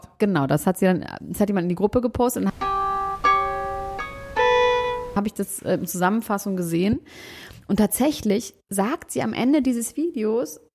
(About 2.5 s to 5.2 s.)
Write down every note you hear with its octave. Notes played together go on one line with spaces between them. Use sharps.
G4 G#5
G4 C#5 D6
C#5 D#6
A4 B4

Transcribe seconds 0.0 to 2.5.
auch, genau, das hat sie dann, das hat jemand in die Gruppe gepostet und dann